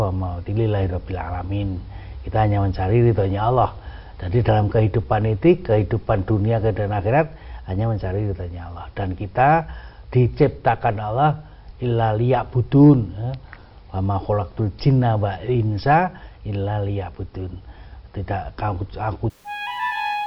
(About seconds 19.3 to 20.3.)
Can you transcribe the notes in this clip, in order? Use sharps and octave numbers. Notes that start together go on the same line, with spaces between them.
G#5
B5
A5
G#5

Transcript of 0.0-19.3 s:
wa mauti lillahi rabbil alamin. Kita hanya mencari ridhonya Allah. Jadi dalam kehidupan itu, kehidupan dunia dan akhirat hanya mencari ridhonya Allah. Dan kita diciptakan Allah illa liya'budun. Ya wa ma khalaqtul jinna wa insa illa liya'budun. Tidak aku, aku